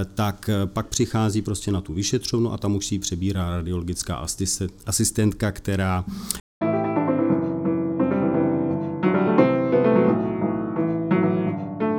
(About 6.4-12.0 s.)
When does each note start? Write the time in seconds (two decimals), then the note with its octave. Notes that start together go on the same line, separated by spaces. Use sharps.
6.61 A1 A2 E3 E4
6.73 G4
6.84 E4
6.95 A1 A2 E3 D4
7.08 C4
7.18 E3
7.29 F#1 F#2 E3
7.64 F#1 F#2 E3
7.99 F#1 F#2 D3 C4
8.11 G3
8.22 E3
8.33 F#1 F#2 D3 E3
8.68 G1 G2 D3
9.03 G1 G2 D3 F#3
9.14 G3
9.26 A3
9.38 C2 C3 E3 C4
9.72 C2 C3 E3 B3
9.84 A3
9.95 F#3
10.07 B1 A2 E3
10.41 B1 A2 E3
10.76 A1 A2 E3
11.11 A1 A2 E3 F#3
11.23 E3
11.45 A1 G2 D3
11.80 D3 A3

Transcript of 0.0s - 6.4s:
tak pak přichází prostě na tu vyšetřovnu a tam už si přebírá radiologická asistentka, která